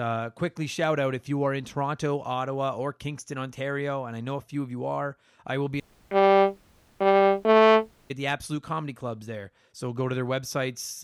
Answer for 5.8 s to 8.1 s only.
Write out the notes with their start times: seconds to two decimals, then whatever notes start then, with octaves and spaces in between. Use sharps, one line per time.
6.13 G3
7.01 G3
7.46 A3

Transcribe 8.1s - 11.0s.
at the Absolute Comedy Clubs there. So go to their websites.